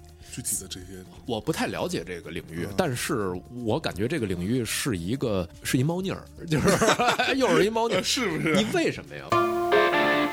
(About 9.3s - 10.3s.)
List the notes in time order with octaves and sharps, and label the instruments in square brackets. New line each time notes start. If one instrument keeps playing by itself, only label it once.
[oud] F4 [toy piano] D6
[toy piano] G#4 E5 [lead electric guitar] C5 D5
[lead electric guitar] D2 D4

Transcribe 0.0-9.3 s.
具体的这些？我不太了解这个领域，但是我感觉这个领域是一个是一猫腻儿，就是又是一猫腻儿， 是不是？你为什么呀？